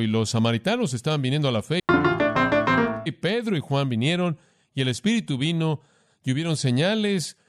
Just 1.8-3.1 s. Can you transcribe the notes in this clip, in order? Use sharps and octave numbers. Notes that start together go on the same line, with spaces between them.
F2 D3 F4
A1 F4
A2 D4
A#1 C4
A2 D4
A1 C4
A#3
A2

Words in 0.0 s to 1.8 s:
y los samaritanos estaban viniendo a la fe,